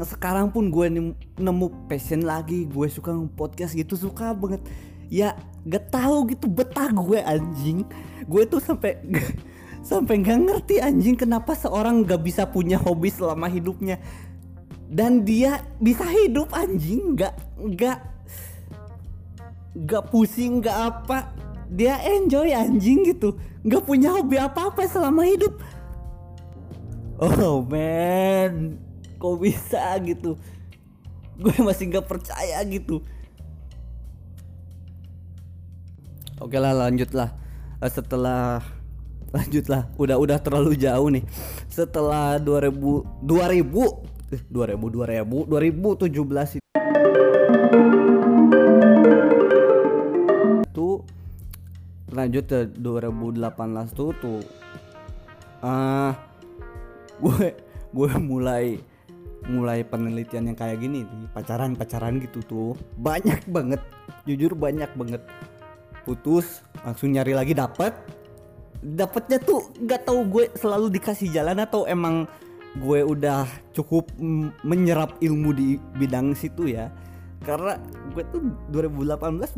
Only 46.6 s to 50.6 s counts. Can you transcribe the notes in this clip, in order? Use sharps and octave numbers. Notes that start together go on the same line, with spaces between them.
D4 D#5
D4 D5
G4
C5
G4
G4 D5
A#3
D5
A#3
A#4
D4
G4
A#3
A#3
D#4
G4 C5
A3
A3 D5
D#4
A#4
D4 C5
D4 A#4
G4
C5
G4
A4
D4
D4
F4
G4 D#5
A3